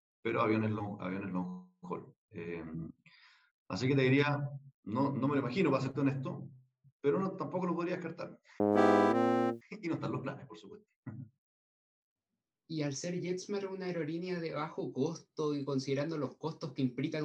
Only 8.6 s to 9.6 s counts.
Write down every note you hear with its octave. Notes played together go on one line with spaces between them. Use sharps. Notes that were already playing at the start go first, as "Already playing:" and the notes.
Already playing: G#2
B3 E4 G4
A#2 C4